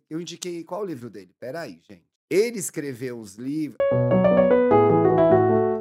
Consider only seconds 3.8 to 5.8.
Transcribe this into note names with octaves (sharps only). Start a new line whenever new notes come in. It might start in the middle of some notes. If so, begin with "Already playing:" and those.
Already playing: C#5
B2
F#3 C#5
D5
B3
C#5
B3 B4
A2 G#4
E3 G#4
F#4
E3
E4
A2 F#4
A3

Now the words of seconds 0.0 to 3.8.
Eu indiquei qual livro dele? Peraí, gente. Ele escreveu uns livros.